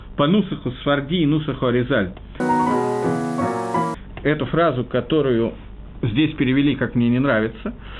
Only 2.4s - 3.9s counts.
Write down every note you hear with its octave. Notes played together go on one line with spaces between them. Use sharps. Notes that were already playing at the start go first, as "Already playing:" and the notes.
Already playing: D#3 F#3 B3
A#5
C#6
B2 G#3 C#4 B5
C#3 E3 B3
A#2 F#3 C#4 C#6
E3 A#3 C#4 B5